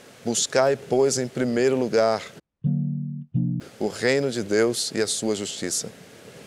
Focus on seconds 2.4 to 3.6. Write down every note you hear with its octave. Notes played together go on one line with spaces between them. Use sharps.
D3 F#3 A#3
C3 F3 A#3 D4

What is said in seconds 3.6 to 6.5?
o reino de Deus e a sua justiça.